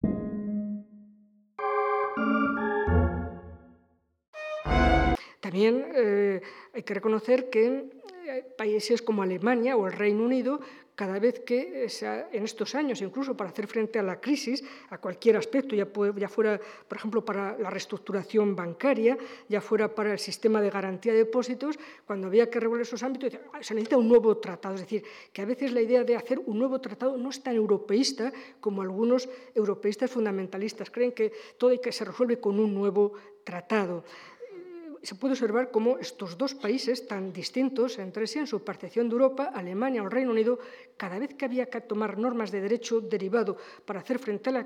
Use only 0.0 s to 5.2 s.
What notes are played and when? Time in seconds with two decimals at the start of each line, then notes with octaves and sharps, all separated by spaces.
0.03 G#3
1.59 G#4 C#5 G5 C6 D6
2.17 A3 C#4 D5 D6 F6
2.57 G#4 G#5 A5
2.87 E2 F3 B3 A4 C#5 F5
4.35 D#5
4.65 G1 C#2 B3 E4 C5 F#5